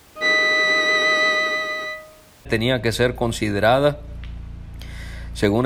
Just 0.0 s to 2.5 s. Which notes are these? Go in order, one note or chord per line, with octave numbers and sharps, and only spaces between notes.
D#5 B6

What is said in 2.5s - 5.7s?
tenía que ser considerada, según